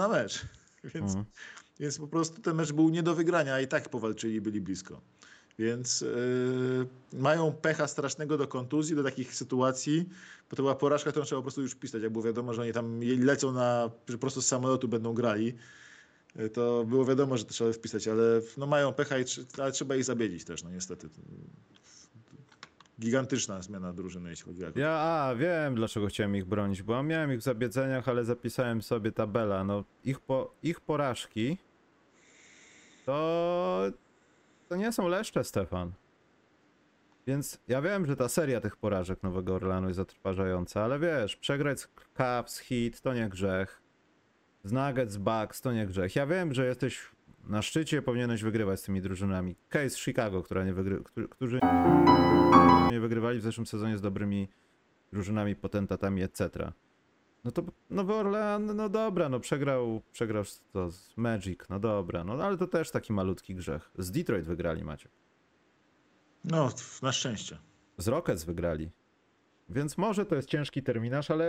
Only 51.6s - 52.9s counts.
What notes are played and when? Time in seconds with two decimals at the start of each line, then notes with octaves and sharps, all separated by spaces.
51.61 F2 F#5
51.85 D3 F3
52.07 F2 B5
52.30 D3 F3
52.52 F2 C#6
52.69 B5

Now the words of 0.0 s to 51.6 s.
na mecz. Więc, Mhm. więc po prostu ten mecz był nie do wygrania, a i tak powalczyli, byli blisko. Więc yy, mają pecha strasznego do kontuzji, do takich sytuacji, bo to była porażka, którą trzeba po prostu już pisać, jak było wiadomo, że oni tam lecą na, że prosto z samolotu będą grali y, to było wiadomo, że to trzeba wpisać, ale no mają pecha, i, ale trzeba ich zabielić też, no niestety. Gigantyczna zmiana drużyny, jeśli chodzi o jakość. Ja, a, wiem dlaczego chciałem ich bronić, bo miałem ich w zabiedzeniach, ale zapisałem sobie tabela. No, ich, po, ich porażki to, to nie są leszcze, Stefan. Więc ja wiem, że ta seria tych porażek Nowego Orlanu jest zatrważająca, ale wiesz, przegrać z Cavs, Heat to nie grzech. Z Nuggets, Bucks to nie grzech. Ja wiem, że jesteś na szczycie, powinieneś wygrywać z tymi drużynami. Case Chicago, która nie wygry, którzy-